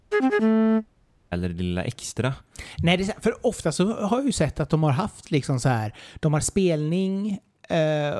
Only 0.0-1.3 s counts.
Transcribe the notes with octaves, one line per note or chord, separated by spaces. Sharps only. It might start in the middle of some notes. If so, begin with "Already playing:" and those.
G#4
C4
G#4
A3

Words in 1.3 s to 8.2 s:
eller det lilla extra. Nej, är, för ofta så har jag ju sett att de har haft liksom så här, de har spelning eh,